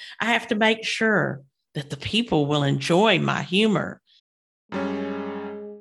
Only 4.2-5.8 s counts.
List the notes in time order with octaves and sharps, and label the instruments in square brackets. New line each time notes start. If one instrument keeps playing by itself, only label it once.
[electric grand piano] F#2 G3 C#4 [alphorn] G#3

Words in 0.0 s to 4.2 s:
I have to make sure that the people will enjoy my humor